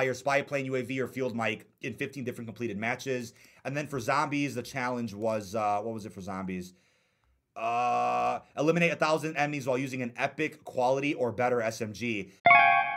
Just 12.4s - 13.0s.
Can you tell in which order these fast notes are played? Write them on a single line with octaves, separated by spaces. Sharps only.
F5 C#6 G#5 G5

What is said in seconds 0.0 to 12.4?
your spy plane, UAV, or field mic in 15 different completed matches. And then for zombies, the challenge was uh, what was it for zombies? Uh, eliminate a thousand enemies while using an epic quality or better SMG.